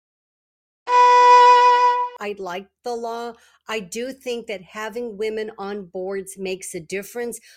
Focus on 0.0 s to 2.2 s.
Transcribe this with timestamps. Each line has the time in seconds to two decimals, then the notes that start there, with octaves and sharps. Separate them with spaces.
0.90 B4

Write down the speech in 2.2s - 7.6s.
I liked the law. I do think that having women on boards makes a difference.